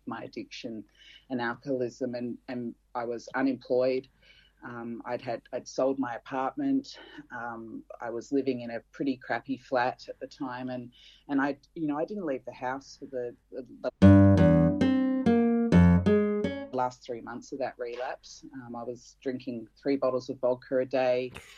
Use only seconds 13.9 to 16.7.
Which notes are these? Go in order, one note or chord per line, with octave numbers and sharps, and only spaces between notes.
G2
E2
C4
A#3
F2
G#3
C#4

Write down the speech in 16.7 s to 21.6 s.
last three months of that relapse. Um, I was drinking three bottles of vodka a day,